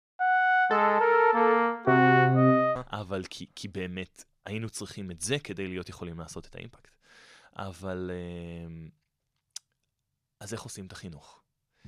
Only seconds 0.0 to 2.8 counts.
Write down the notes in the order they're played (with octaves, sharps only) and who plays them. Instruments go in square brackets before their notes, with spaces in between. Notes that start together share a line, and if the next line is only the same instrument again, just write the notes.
[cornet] F#5
[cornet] G#3 [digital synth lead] A4
[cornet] A#4
A#3
[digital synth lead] C3 [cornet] F#4
[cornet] D#5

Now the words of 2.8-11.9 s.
אבל כי, כי באמת היינו צריכים את זה כדי להיות יכולים לעשות את האימפקט. אבל... אז איך עושים את החינוך?